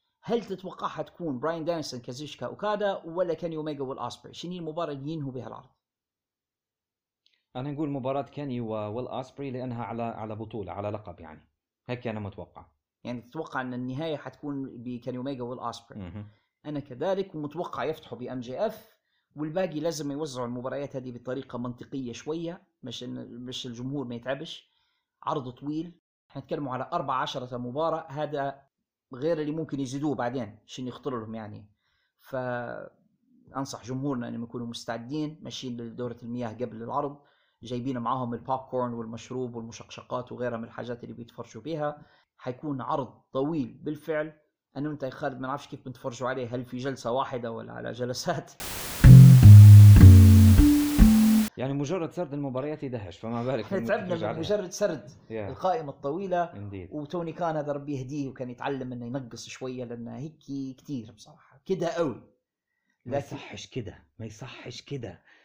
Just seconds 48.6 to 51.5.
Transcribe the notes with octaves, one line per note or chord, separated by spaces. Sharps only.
C3 F3
G#2
F#2 A3
D4
A3 C4